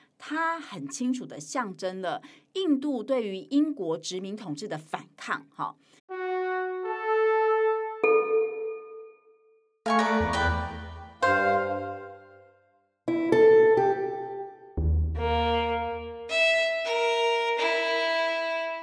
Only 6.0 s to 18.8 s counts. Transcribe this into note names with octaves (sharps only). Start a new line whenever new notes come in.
F#4
A4
A4
A3 F5 G#5 C#6
A#4 B4 D5
E2
B4 D5 G5
G2 C5 F5
E4
A4
G4
D#2
A#3
E5
A#4
E4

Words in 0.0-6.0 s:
它很清楚地象征了印度对于英国殖民统治的反抗，哈。